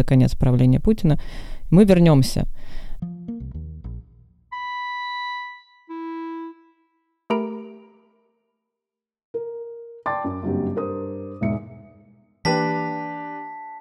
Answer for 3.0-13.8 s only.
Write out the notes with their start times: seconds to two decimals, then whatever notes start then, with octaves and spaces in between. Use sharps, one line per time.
3.02 F3
3.28 A#3
3.40 C2
3.54 D#2
3.84 A#1
4.52 B5
5.89 E4
7.30 A3 G4 A#4 A#5 B5 D7
9.34 A#4
10.06 D5 G5 A5 C6 D6 A6
10.24 F#2
10.42 F#1 G2 F#3 C4 G4
10.75 G2 A#4 C5 D#6
11.41 E1 E2 G#2 G#3 E5 C#7
12.45 E3 A#3 D4 G4 B4 A5 B6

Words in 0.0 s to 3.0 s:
конец правления Путина, мы вернемся.